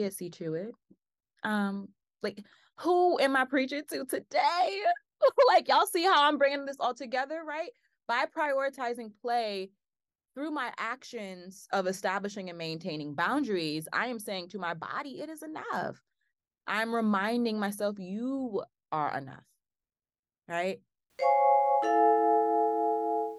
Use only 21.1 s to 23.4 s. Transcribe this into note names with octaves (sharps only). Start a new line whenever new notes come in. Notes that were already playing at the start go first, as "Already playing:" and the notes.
C5 C#5 F5 G#5 C#6
E4 A4 F5 G#5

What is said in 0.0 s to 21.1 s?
it, see to it. Um, like who am I preaching to today? like y'all see how I'm bringing this all together, right? By prioritizing play through my actions of establishing and maintaining boundaries, I am saying to my body, it is enough. I'm reminding myself, you are enough, right?